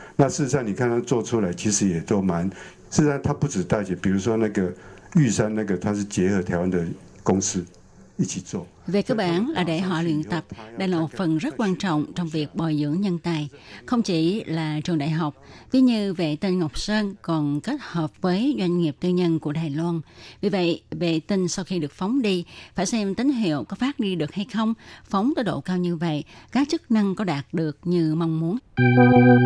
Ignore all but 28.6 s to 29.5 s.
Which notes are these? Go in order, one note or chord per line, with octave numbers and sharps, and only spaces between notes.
B2 G5
B3
B2